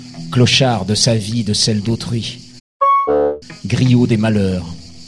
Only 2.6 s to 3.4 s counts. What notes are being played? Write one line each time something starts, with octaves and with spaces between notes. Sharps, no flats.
C#6
D2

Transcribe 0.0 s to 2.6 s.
clochard de sa vie, de celle d'autrui,